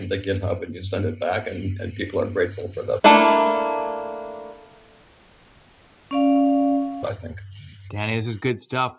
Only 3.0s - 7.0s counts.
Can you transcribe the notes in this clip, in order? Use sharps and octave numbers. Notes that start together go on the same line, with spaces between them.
A3 A#3 D4 E4
C#4 D5 F5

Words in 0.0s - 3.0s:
into GitHub and you send it back, and, and people are grateful for that.